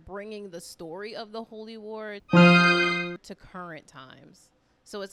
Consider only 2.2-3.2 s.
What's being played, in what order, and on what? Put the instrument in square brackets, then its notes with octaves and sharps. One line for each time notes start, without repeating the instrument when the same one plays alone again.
[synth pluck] F3 F4 F6 [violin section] D#6 G6 C7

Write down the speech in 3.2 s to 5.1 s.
to current times. So it's